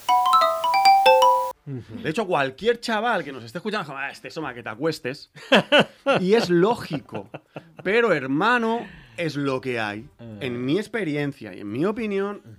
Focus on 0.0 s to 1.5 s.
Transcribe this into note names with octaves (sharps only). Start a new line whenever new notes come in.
F#5 B5
C6
E6
E5 D#6
B5
G5
G5
C5 A5
B5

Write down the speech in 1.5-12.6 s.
De hecho, cualquier chaval que nos esté escuchando, "Ah, este soma que te acuestes. y es lógico. Pero, hermano, es lo que hay. En mi experiencia y en mi opinión,